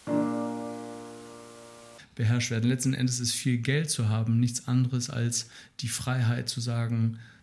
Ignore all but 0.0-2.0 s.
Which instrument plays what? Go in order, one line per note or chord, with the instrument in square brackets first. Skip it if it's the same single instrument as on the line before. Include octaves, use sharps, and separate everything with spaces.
[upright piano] A#2 A#3 D4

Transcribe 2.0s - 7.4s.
Beherrschwerden. Letzten Endes ist viel Geld zu haben nichts anderes als die Freiheit zu sagen,